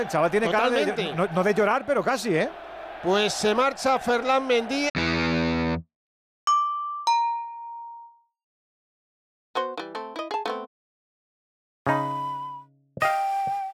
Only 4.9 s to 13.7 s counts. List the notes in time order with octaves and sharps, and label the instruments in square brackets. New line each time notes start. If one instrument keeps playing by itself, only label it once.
[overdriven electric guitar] E2 E3
[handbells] D6
A#5
[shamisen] B3 F#4 C5
E3 G3
A3 C4
E4 D#5
G#4 A5
A3 B3 C4
[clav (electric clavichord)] C#3 D#4 [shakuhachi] B5
[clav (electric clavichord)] D#5 F5 [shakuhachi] G5